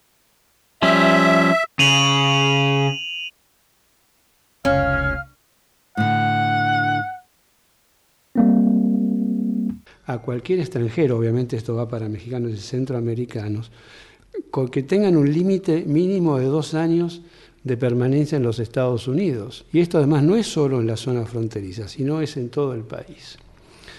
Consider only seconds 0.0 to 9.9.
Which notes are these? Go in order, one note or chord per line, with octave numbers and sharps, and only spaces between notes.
F3 G3 C#4 E5
C#3 D#7 F7 F#7
F1 C#2 C#4 F5 F6
A2 D3 F#5
G3 A#3 C4